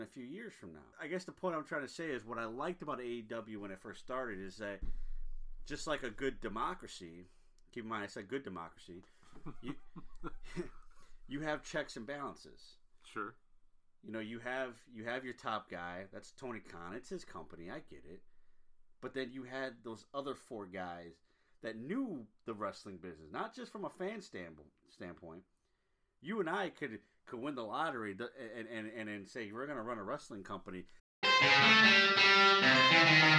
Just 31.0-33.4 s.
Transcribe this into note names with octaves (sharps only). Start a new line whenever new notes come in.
C5
C#3
A3
G3
G3
C3
C5
E3
D#3
D#3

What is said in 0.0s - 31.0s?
in a few years from now i guess the point i'm trying to say is what i liked about aew when it first started is that just like a good democracy keep in mind i said good democracy you, you have checks and balances. Sure. You know, you have you have your top guy. That's Tony Khan. It's his company. I get it. But then you had those other four guys that knew the wrestling business, not just from a fan stand, standpoint. You and I could could win the lottery and and and, and say we're going to run a wrestling company.